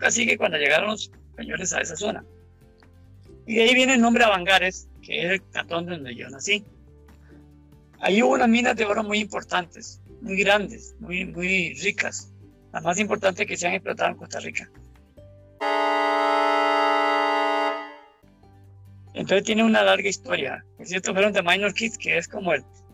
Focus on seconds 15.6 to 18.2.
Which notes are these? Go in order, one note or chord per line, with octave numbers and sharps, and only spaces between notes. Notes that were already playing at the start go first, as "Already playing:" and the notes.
D4 G#4 A4 E5 A#5 C6